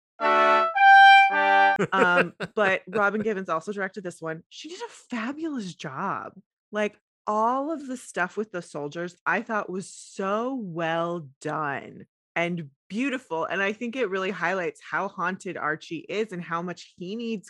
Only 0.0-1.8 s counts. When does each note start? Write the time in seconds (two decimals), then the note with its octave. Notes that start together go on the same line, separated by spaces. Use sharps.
0.20 A3 D4 F#4 E5
0.76 G5
1.31 G3 D4 G4 G5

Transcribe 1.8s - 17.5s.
Um, but Robin Givens also directed this one. She did a fabulous job. Like all of the stuff with the soldiers, I thought was so well done and beautiful. And I think it really highlights how haunted Archie is and how much he needs